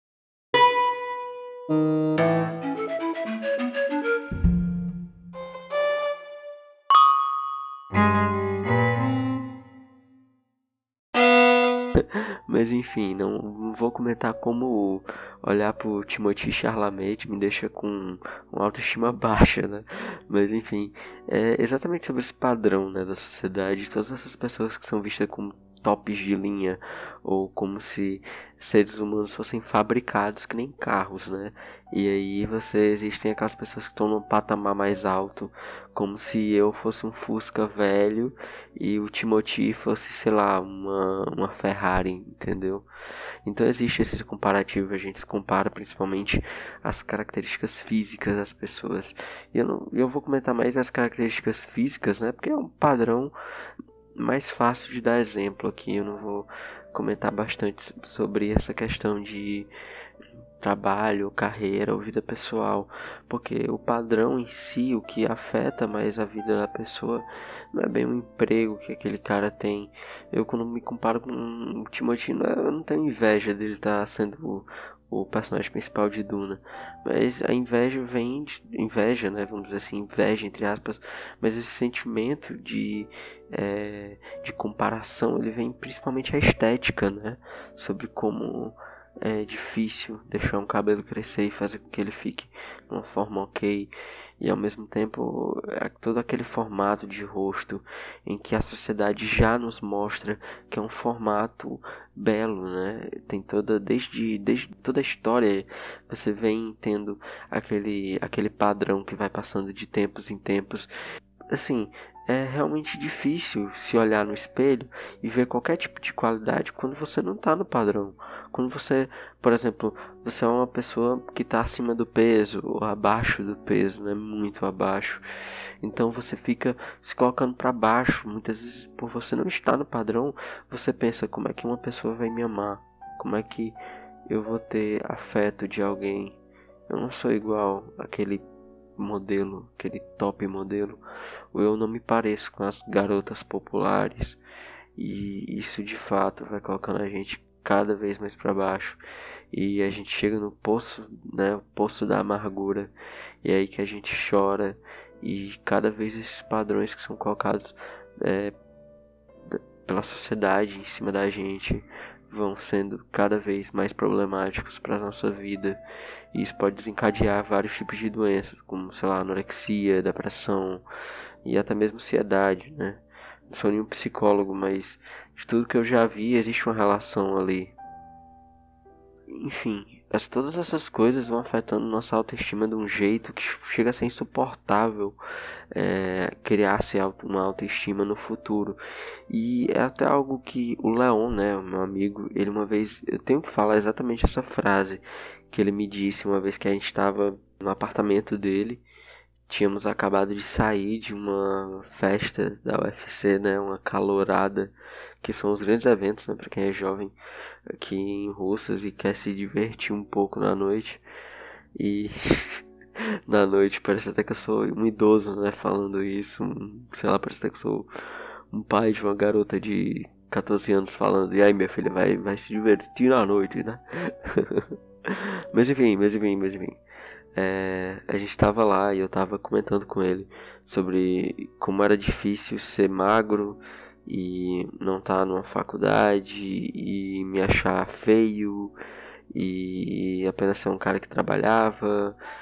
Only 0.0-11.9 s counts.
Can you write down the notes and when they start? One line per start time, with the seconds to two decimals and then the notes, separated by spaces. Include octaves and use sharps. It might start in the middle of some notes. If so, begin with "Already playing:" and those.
0.54 B4
1.69 D#3
2.18 A2 E3
2.62 C#4
2.76 A4
2.88 E5
3.00 E4
3.14 E5
3.26 A3
3.42 C#5
3.59 B3
3.73 C#5
3.90 D4
4.03 A#4
4.31 F2
4.44 D3 F3
5.35 C5
5.72 D5
6.90 C#6 D#6
7.91 G2 G#3
8.31 G3
8.65 A#2 B4
8.99 C4
11.14 B3 F5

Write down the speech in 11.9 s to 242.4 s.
Mas enfim, não, não, vou comentar como olhar pro Timothy Charlamete me deixa com uma autoestima baixa, né? Mas enfim, é exatamente sobre esse padrão, né, da sociedade, todas essas pessoas que são vistas como tops de linha, ou como se seres humanos fossem fabricados que nem carros, né? E aí você existem aquelas pessoas que estão num patamar mais alto, como se eu fosse um Fusca velho e o Timothy fosse, sei lá, uma, uma Ferrari, entendeu? Então existe esse comparativo, a gente se compara principalmente as características físicas das pessoas. E eu, não, eu vou comentar mais as características físicas, né? Porque é um padrão mais fácil de dar exemplo aqui. Eu não vou comentar bastante sobre essa questão de trabalho, carreira ou vida pessoal, porque o padrão em si, o que afeta mais a vida da pessoa, não é bem o emprego que aquele cara tem. Eu quando me comparo com o Timothy, eu não tenho inveja dele estar tá sendo o personagem principal de Duna. Mas a inveja vem de, inveja, né? Vamos dizer assim, inveja entre aspas. Mas esse sentimento de é, de comparação, ele vem principalmente a estética, né? Sobre como é difícil deixar um cabelo crescer e fazer com que ele fique de uma forma ok e ao mesmo tempo é todo aquele formato de rosto em que a sociedade já nos mostra que é um formato belo, né? Tem toda desde, desde toda a história você vem tendo aquele aquele padrão que vai passando de tempos em tempos. Assim, é realmente difícil se olhar no espelho e ver qualquer tipo de qualidade quando você não está no padrão. Quando você, por exemplo, você é uma pessoa que está acima do peso ou abaixo do peso, né, muito abaixo. Então você fica se colocando para baixo. Muitas vezes, por você não estar no padrão, você pensa como é que uma pessoa vai me amar? Como é que eu vou ter afeto de alguém? Eu não sou igual aquele modelo, aquele top modelo, ou eu não me pareço com as garotas populares. E isso de fato vai colocando a gente cada vez mais para baixo e a gente chega no poço, né, o poço da amargura. E é aí que a gente chora e cada vez esses padrões que são colocados é, pela sociedade em cima da gente vão sendo cada vez mais problemáticos para nossa vida. E isso pode desencadear vários tipos de doenças, como, sei lá, anorexia, depressão e até mesmo ansiedade, né? Não sou nenhum psicólogo, mas de tudo que eu já vi, existe uma relação ali. Enfim, as, todas essas coisas vão afetando nossa autoestima de um jeito que chega a ser insuportável é, criar-se uma autoestima no futuro. E é até algo que o Leon, né, meu amigo, ele uma vez, eu tenho que falar exatamente essa frase que ele me disse uma vez que a gente estava no apartamento dele tínhamos acabado de sair de uma festa da UFC, né, uma calorada, que são os grandes eventos, né, para quem é jovem aqui em Russas e quer se divertir um pouco na noite. E na noite parece até que eu sou um idoso, né, falando isso, um, sei lá, parece até que eu sou um pai de uma garota de 14 anos falando, e aí minha filha vai, vai se divertir na noite, né? mas enfim, mas enfim, mas enfim é, a gente estava lá e eu estava comentando com ele sobre como era difícil ser magro e não estar tá numa faculdade e me achar feio e apenas ser um cara que trabalhava.